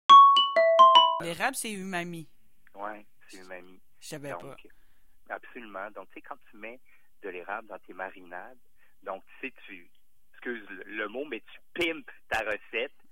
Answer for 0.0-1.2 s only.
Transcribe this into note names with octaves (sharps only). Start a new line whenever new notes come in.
C#6
F#7
E5
C6
B5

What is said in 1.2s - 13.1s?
L'érable, c'est umami. Oui, c'est umami. Je savais pas. Absolument. Donc, tu sais, quand tu mets de l'érable dans tes marinades, donc, tu sais, tu, excuse le, mot, mais tu pimpes ta recette,